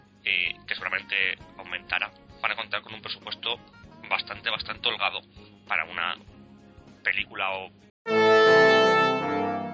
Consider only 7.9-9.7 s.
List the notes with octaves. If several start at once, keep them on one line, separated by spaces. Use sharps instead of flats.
A2 E3 A3 A4
C3 E3 G3 C4
C3 G3 C4
G2 E3 A#3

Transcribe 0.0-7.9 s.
eh, que seguramente aumentará, van a contar con un presupuesto bastante, bastante holgado para una película o,